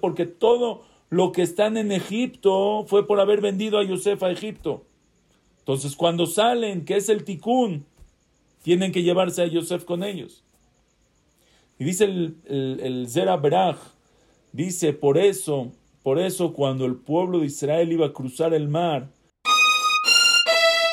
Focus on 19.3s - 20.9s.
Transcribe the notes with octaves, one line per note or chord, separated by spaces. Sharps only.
D#6
F6
E5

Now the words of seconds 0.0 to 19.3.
Porque todo lo que están en Egipto fue por haber vendido a Yosef a Egipto. Entonces, cuando salen, que es el tikkun, tienen que llevarse a Yosef con ellos. Y dice el, el, Zera dice, por eso, por eso cuando el pueblo de Israel iba a cruzar el mar,